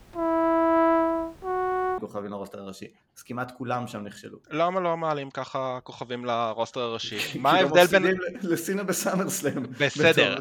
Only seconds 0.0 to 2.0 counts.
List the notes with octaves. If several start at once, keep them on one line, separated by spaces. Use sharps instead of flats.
E4
F#4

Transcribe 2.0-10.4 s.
כוכבים ל roster הראשי. אז כמעט כולם שם נכשלו. למה לא מעלים ככה כוכבים ל roster הראשי? מה ההבדל בין... לסינה בסאמרסלאם. בסדר.